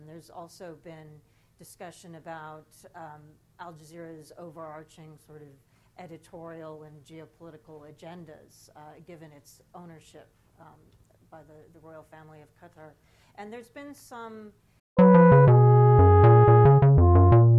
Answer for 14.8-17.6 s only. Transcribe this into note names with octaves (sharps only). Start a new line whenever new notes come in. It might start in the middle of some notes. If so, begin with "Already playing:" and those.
F#3 B4
F3
C#3
B2 G#4
F#2
A#2
A#2
C#3
C#3
F2 F4
F#2
A#2